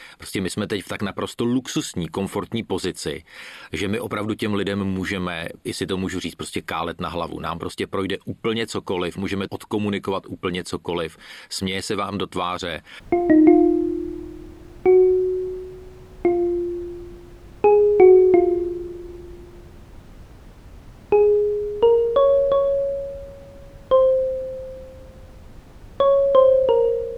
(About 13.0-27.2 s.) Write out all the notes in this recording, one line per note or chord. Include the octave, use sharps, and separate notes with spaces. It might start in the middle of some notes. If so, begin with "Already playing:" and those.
F4
D#4
F4
F#4
F4
G#4
F#4
F4
G#4
A#4
C#5
C#5
C5
C#5
C5
A#4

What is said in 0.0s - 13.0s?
prostě my jsme teď v tak naprosto luxusní, komfortní pozici, že my opravdu těm lidem můžeme, jestli to můžu říct, prostě kálet na hlavu. Nám prostě projde úplně cokoliv, můžeme odkomunikovat úplně cokoliv, směje se vám do tváře